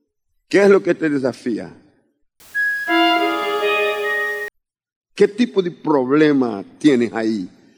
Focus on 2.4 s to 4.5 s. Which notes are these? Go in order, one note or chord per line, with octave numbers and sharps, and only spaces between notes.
G#6
E4 F5
G#4 D5 F5
D#5
A#6